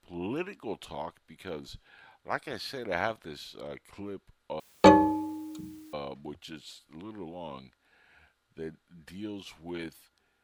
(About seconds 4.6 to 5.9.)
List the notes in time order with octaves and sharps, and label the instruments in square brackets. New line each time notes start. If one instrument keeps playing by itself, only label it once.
[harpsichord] G2 C#5 D#6 [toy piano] D#4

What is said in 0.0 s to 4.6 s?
political talk because, like I said, I have this uh, clip